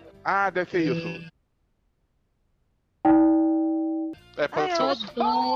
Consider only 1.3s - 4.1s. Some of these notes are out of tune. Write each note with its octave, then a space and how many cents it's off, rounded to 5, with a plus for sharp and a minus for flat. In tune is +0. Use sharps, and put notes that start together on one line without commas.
E4 -45 D5 +0 G5 +0